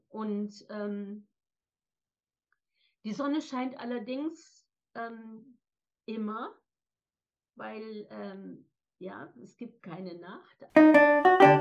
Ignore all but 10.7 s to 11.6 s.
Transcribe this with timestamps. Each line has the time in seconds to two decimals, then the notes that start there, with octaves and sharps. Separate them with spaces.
10.76 D#4
10.94 D4
11.25 F#4
11.40 D3 D4 G4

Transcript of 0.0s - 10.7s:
Und ähm, die Sonne scheint allerdings ähm, immer weil ähm, ja, es gibt keine Nacht.